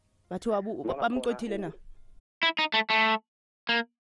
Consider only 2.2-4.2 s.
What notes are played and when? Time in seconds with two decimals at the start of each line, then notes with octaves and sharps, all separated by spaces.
2.43 E4
2.59 D#4
2.74 A3
2.90 A3
3.69 A#3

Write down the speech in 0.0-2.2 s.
Bathi bamcothile na?